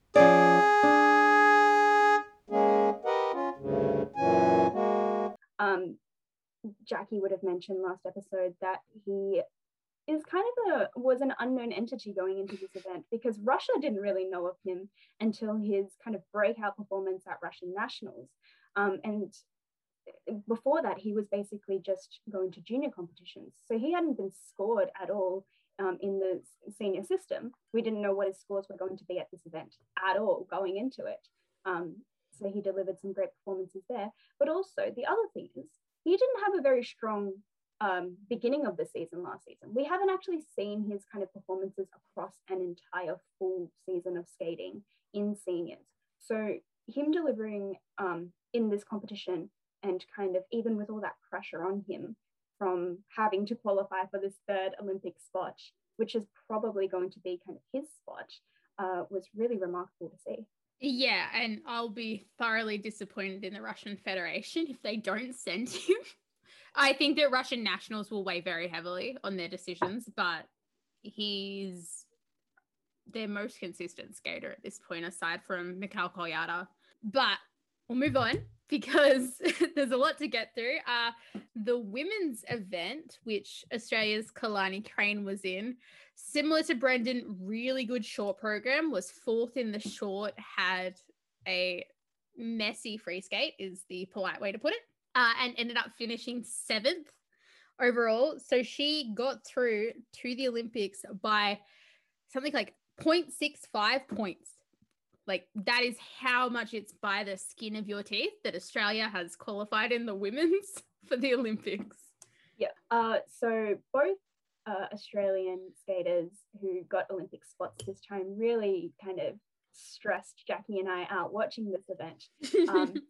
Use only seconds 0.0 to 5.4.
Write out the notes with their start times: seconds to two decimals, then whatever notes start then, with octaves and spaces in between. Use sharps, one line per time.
0.16 F3 C#4 G#4 D5
0.83 D4
2.50 G#3 A#3 C#4 G#4
3.05 G4 A#4 B4 D#5 F#5
3.33 C#4 F4
3.57 D2 G2 C#3
4.16 F#2 A#2 E3 C#4 G#5
4.72 G#3 A#3 F#4